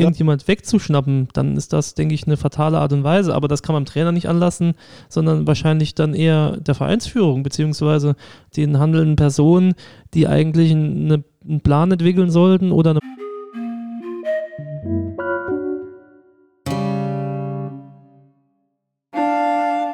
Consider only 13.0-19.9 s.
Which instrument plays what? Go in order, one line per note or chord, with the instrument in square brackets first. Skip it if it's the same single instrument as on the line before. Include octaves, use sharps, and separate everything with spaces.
[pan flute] C4
G#4
A#3
F4
D#5
[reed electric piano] D3
F#2 G#3 A#3 E4
F4 C#5 B5 F6 F#6
D4 F#4
[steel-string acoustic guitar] C#3 G3
[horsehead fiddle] D4 [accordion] F5